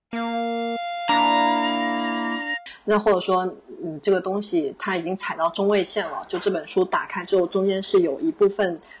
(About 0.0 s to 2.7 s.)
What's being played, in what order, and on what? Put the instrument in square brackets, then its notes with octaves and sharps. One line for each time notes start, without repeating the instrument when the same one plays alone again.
[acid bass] A#3 [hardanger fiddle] F5
[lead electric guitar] A#3 E4 [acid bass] D4 [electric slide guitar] A#5